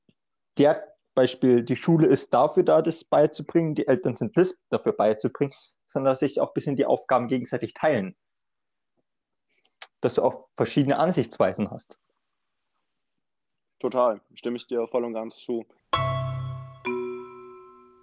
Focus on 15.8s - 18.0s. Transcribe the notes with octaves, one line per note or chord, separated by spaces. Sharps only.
A#1 G2 C3 E5 C#6
B3 F#4 C6 E6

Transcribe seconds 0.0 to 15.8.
der Beispiel, die Schule ist dafür da, das beizubringen, die Eltern sind das dafür beizubringen, sondern dass sich auch ein bisschen die Aufgaben gegenseitig teilen. Dass du auch verschiedene Ansichtsweisen hast. Total, stimme ich dir voll und ganz zu.